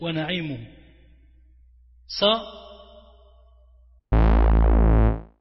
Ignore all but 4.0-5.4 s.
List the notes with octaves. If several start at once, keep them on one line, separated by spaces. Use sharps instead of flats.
A1